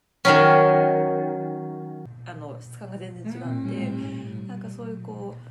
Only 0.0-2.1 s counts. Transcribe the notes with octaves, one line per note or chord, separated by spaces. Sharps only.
D#3 F#3 C#4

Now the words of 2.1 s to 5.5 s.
あの質感が全然違って、なんかそういうこ